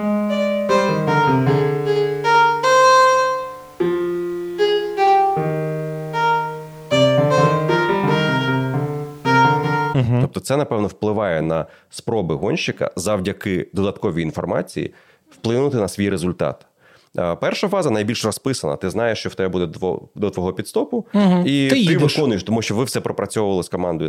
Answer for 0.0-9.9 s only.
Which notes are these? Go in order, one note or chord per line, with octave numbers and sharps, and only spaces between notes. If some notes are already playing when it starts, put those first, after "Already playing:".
Already playing: G#3
D5
G3 C5
D#3
D3 A#4
C3
D3 G#4
G#4
A#4
C5
F3
G#4
G4
D#3
A#4
C3 D5
D3
C5
D3
D#3
F3 A#4
G3
D3
D#3 A#4
C3
C3
D3
C3 A#4
D3
D3 A#4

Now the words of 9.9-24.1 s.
uh Тобто, це, напевно, впливає на спроби гонщика завдяки додатковій інформації вплинути на свій результат. Перша фаза найбільш розписана. Ти знаєш, що в тебе буде до твого підстопу, uh і ти, ти виконуєш, тому що ви все пропрацьовували з командою